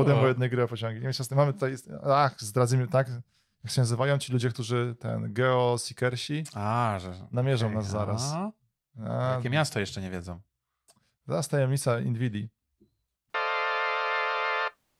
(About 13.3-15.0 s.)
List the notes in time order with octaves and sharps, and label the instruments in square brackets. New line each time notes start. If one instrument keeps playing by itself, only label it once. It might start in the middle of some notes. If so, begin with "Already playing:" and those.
[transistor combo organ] A4 C5 D5 D#5 F5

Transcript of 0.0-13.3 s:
demo jednej gry o pociągi. Nie wiem, co mamy tutaj, ach, zdradzimy, tak, jak się nazywają ci ludzie, którzy, ten, geoseekersi, A, że... namierzą Okej, nas zaraz. a. Jakie miasto jeszcze nie wiedzą? zaraz tajemnica Nvidia.